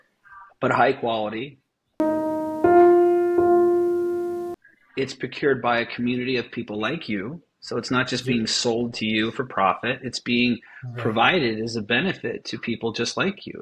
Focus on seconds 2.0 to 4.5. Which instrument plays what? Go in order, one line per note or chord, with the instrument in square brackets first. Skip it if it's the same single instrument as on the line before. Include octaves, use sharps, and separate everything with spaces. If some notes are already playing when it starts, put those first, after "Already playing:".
Already playing: [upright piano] D#4
F4
F4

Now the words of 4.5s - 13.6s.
It's procured by a community of people like you so it's not just being sold to you for profit, it's being right. provided as a benefit to people just like you.